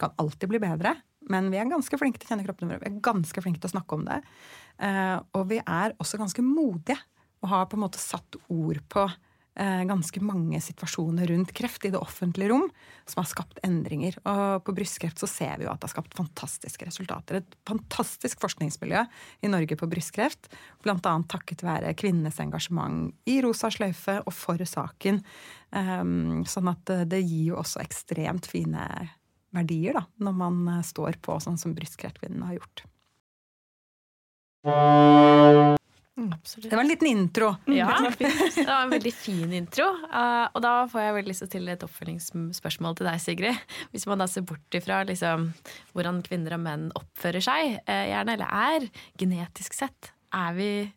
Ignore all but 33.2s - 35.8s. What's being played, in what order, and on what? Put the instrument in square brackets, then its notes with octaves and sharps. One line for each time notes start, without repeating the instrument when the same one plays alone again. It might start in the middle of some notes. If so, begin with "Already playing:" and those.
[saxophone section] D3